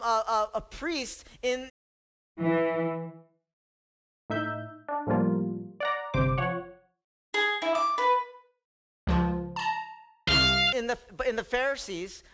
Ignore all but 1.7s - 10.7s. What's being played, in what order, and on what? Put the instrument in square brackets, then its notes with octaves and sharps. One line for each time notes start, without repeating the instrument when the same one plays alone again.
[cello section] E3
[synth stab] A2 D#4 E5 G6
D4
A2 F3 G3 A#3 F4
D5 F#5 A#5
G1 C3 C5 D6
F3 C#5 F#5
[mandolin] G#4
E4
D6
B4
[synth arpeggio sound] C#2 F3 F4
A5 A#5
[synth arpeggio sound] C2 C3 [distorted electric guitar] F5